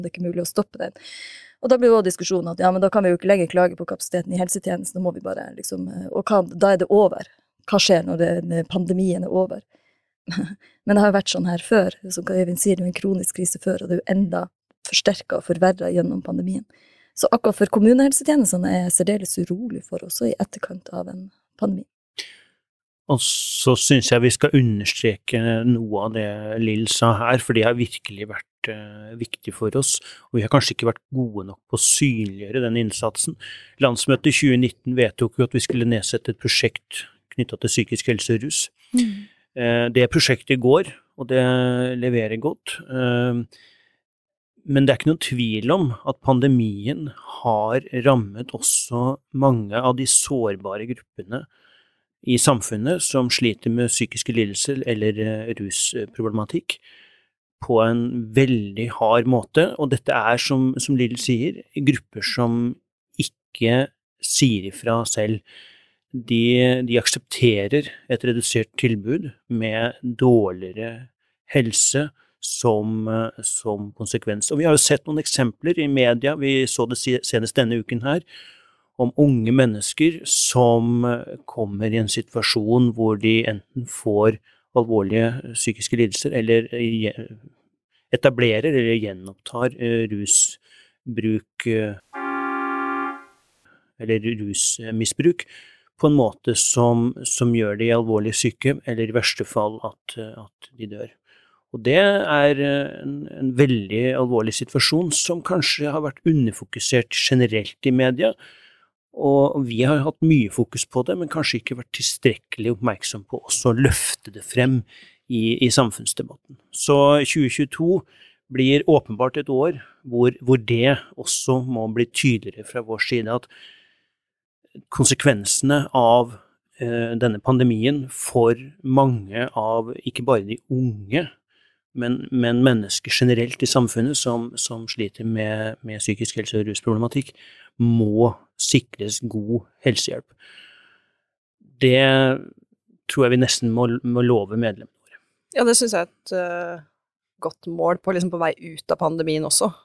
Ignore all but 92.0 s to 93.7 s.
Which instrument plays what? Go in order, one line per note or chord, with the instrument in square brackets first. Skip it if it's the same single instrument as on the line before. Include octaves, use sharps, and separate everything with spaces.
[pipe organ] C#4 F4 G4